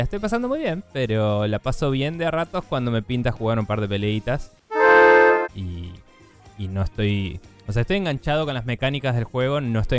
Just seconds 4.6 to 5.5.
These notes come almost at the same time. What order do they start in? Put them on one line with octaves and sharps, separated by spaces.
A4 D#4 C5 F4